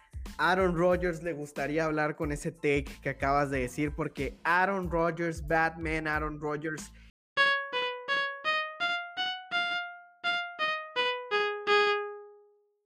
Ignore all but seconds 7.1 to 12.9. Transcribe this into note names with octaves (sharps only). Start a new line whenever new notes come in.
C#5
B4
C#5
D#5
F5
F#5
F5
F5
D#5
B4
G#4
G#4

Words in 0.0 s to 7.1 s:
Aaron Rodgers le gustaría hablar con ese take que acabas de decir, porque Aaron Rodgers, Batman, Aaron Rodgers,